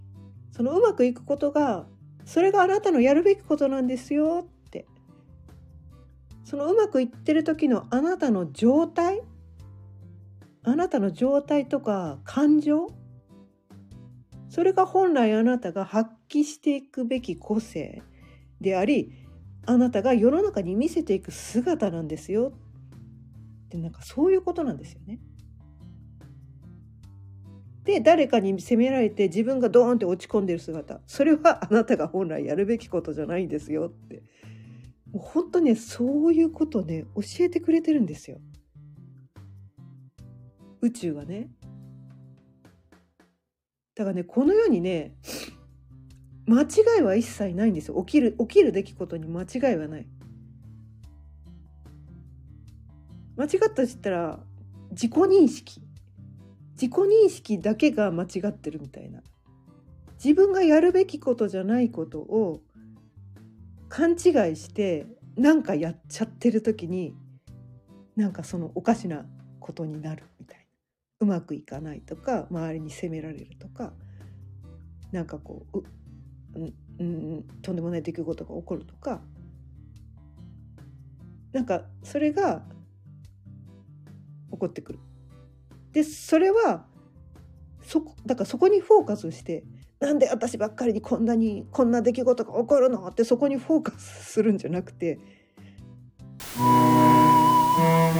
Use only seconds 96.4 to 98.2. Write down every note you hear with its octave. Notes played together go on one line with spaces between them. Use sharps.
B2 D#3 B5
E3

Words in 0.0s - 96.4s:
そのうまくいくことがそれがあなたのやるべきことなんですよってそのうまくいってる時のあなたの状態あなたの状態とか感情それが本来あなたが発揮していくべき個性でありあなたが世の中に見せていく姿なんですよ。ってなんかそういうことなんですよね。で誰かに責められて自分がドーンって落ち込んでる姿。それはあなたが本来やるべきことじゃないんですよ。って。もう本当ねそういうことね教えてくれてるんですよ。宇宙はね。だからねこの世にね間違いは一切ないんですよ。起きる起きる出来事に間違いはない。間違ったと言ったら自己認識。自己認識だけが間違ってるみたいな。自分がやるべきことじゃないことを勘違いしてなんかやっちゃってる時になんかそのおかしなことになるみたいな。うまくいかないとか周りに責められるとかなんかこうう、ん、とんでもない出来事が起こるとかなんかそれが起こってくる。でそれはそこだからそこにフォーカスしてなんで私ばっかりにこんなにこんな出来事が起こるのってそこにフォーカスするんじゃなくて